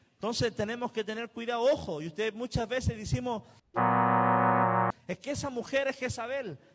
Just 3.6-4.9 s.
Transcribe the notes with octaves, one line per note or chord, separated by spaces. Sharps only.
A#2 F#3 B3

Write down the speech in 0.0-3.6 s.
Entonces tenemos que tener cuidado, ojo, y ustedes muchas veces decimos,